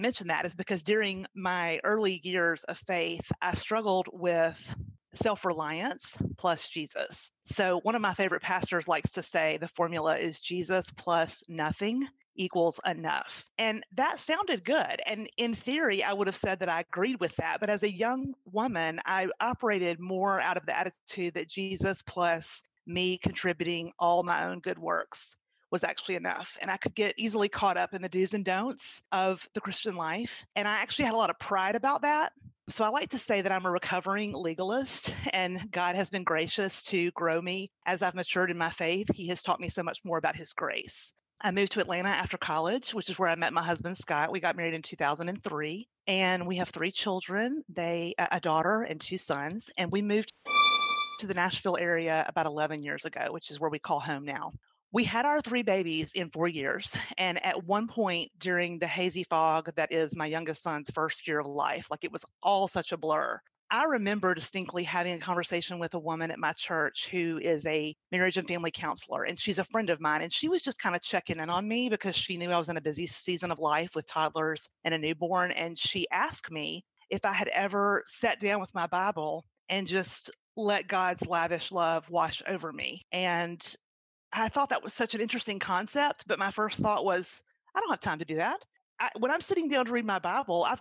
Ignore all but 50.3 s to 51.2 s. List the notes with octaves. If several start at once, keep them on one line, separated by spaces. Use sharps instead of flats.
D6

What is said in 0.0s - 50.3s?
mention that is because during my early years of faith, I struggled with self reliance plus Jesus. So, one of my favorite pastors likes to say the formula is Jesus plus nothing equals enough. And that sounded good. And in theory, I would have said that I agreed with that. But as a young woman, I operated more out of the attitude that Jesus plus me contributing all my own good works was actually enough. And I could get easily caught up in the do's and don'ts of the Christian life. And I actually had a lot of pride about that. So I like to say that I'm a recovering legalist, and God has been gracious to grow me as I've matured in my faith. He has taught me so much more about His grace. I moved to Atlanta after college, which is where I met my husband Scott. We got married in 2003 and we have three children, they a daughter and two sons, and we moved